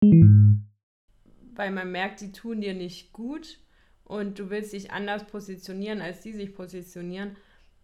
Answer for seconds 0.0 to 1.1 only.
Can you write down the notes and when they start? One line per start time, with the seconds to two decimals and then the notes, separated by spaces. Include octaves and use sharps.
0.02 G#3
0.12 E3
0.22 G#2